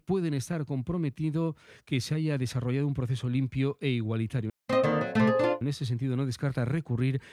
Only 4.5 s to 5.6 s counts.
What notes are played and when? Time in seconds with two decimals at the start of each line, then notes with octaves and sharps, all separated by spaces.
4.69 C4 D#5
4.84 D#2 D3 D#3
5.01 F#3
5.15 C3 A3
5.27 G#4
5.39 D4 F4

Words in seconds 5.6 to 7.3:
En ese sentido, no descarta recurrir